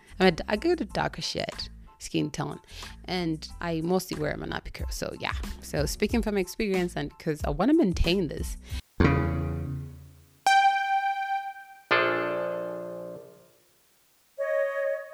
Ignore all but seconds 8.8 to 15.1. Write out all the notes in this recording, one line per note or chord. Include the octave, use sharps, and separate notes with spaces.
E2 C#3
G5
A#1 F3 D4 G#4 A4
C#5 D#5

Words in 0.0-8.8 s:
I'm a, I got a darker shade skin tone and I mostly wear a nappy So yeah, so speaking from experience and because I want to maintain this,